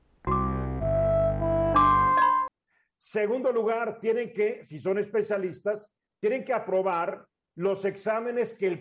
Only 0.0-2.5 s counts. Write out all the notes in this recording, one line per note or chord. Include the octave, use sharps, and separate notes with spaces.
C2 F#4 D6
G1 E5
E4
D4 C5 D6
D#5 B5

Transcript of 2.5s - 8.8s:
Segundo lugar, tienen que, si son especialistas, tienen que aprobar los exámenes que el